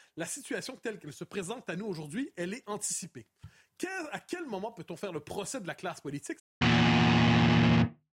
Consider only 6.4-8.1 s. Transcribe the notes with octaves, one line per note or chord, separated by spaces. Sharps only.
E2 A#2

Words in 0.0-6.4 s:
la situation telle qu'elle se présente à nous aujourd'hui, elle est anticipée à quel moment peut-on faire le procès de la classe politique?